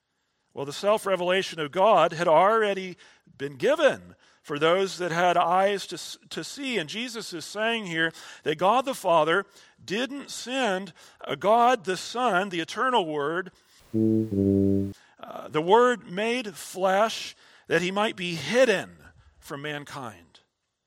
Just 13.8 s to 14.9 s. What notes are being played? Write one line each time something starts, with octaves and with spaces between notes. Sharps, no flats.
A2
G2